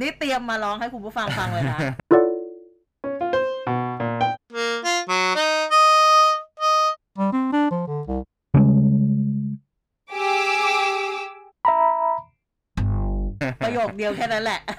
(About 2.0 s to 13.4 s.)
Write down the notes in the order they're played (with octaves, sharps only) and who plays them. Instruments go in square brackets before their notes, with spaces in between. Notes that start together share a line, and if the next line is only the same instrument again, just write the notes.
[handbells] E4 F4 A4 C#5 D5 F#5
[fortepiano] C#4
F4
C5
B2
A#2
G5
[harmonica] A#3
F4
F#3
D#4
D#5
D#5
[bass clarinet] G3
C4
D4
F3
D3
C2
[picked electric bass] C#3 G3 G#3
[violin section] G4 G#4 D6 E6
[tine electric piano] E5 A#5 B5
[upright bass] G1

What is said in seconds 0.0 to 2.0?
นี่เตรียมมาร้องให้คุณผู้ฟังฟังเลยนะ